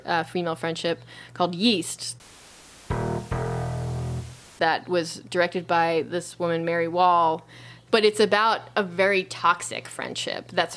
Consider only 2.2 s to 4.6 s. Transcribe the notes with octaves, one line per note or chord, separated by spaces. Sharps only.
D#1
E1